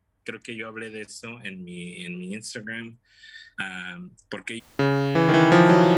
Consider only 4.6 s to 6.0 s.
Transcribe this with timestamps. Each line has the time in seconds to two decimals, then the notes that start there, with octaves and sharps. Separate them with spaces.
4.79 C#3
5.15 E3
5.29 D#3
5.34 E3
5.52 F3
5.69 F#3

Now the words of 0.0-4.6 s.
creo que yo hablé de eso en mi, en mi Instagram, porque